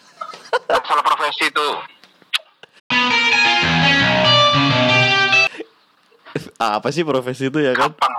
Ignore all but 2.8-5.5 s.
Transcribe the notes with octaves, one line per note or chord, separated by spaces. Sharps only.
B3
A#4
G#5
F4
E2
C#4
B1
D5
C#3
B2
G4
E5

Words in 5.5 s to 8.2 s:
apa sih profesi itu ya kan?